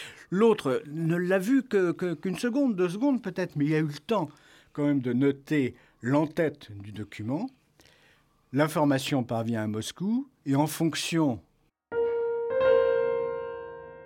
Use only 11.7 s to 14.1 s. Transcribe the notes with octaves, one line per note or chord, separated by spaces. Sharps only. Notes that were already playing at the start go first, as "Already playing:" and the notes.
A#4
C5
C5
A#4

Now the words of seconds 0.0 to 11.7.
L'autre ne l'a vu qu'une seconde, deux secondes peut-être, mais il a eu le temps quand même de noter l'entête du document. L'information parvient à Moscou et en fonction